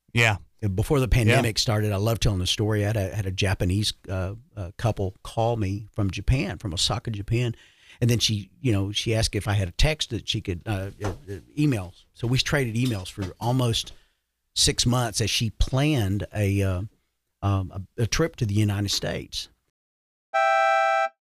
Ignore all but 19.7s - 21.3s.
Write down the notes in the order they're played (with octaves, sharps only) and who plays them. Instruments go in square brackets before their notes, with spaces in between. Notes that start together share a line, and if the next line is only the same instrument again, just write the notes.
[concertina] E5 G5